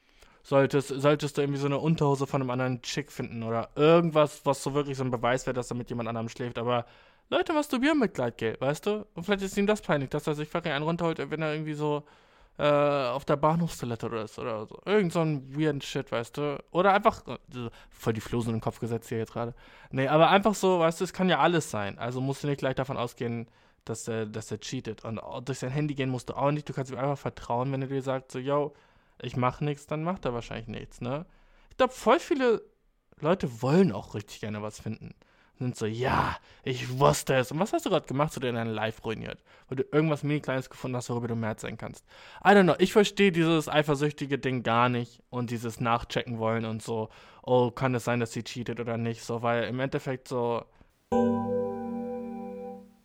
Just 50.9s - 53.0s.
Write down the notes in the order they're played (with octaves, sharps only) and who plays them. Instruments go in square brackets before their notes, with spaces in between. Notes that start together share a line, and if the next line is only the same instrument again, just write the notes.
[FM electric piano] G#1 G3 A#3 B4 G5